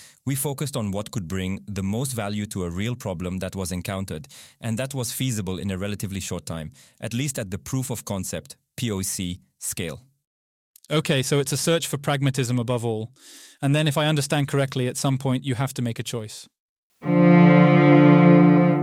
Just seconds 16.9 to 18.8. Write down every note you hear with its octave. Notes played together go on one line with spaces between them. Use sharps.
D3 F3